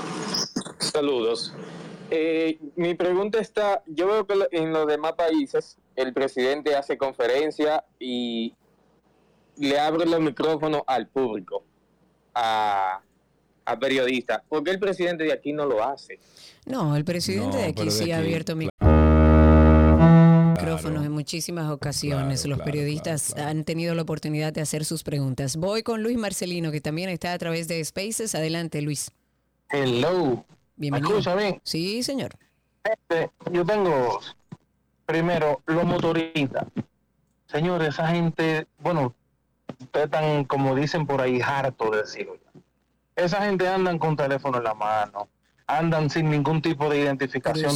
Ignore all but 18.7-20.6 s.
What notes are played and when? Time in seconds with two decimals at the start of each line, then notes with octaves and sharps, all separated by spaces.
18.82 D#2
19.99 E3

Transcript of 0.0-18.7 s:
Saludos. Eh, mi pregunta está, yo veo que en los demás países el presidente hace conferencia y le abre los micrófonos al público, a, a periodistas. ¿Por qué el presidente de aquí no lo hace? No, el presidente No, de aquí de sí ha abierto claro.